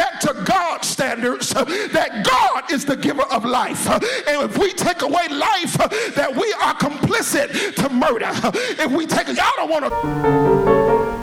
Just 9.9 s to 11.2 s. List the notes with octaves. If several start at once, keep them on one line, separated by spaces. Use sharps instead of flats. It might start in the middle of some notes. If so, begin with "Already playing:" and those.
Already playing: A#4 D5
D3
C#3 A4
G3 A#4
A#3 A4 C#5
A#3 A#4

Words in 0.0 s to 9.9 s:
back to God's standards that God God is the giver of life. And if we take away life, that we are complicit to murder. If we take, y'all don't want to